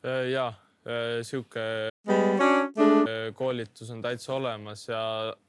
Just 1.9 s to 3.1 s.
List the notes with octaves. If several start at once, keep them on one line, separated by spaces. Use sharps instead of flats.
G3 G#3 B3
C#4 D4 F#4 C#5
G#3 A3 D4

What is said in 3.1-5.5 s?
koolitus on täitsa olemas ja